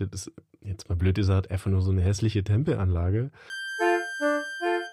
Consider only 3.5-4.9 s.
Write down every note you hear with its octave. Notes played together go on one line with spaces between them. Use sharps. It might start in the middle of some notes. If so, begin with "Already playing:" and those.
Already playing: G6
F4 A4
D4
F4 A4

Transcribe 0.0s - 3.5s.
Das ist, jetzt mal blöd gesagt, einfach nur so eine hässliche Tempelanlage